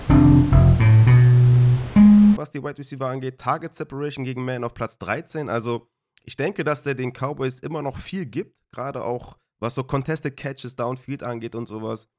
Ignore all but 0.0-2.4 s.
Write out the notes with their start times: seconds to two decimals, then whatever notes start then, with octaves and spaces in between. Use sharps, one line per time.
0.09 F1 D#3 C4 D4
0.52 F1
0.80 A2
1.07 B2
1.96 G#3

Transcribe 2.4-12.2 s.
was die Wide Receiver angeht. Target Separation gegen Man auf Platz 13. Also ich denke, dass der den Cowboys immer noch viel gibt. Gerade auch was so Contested Catches Downfield angeht und sowas.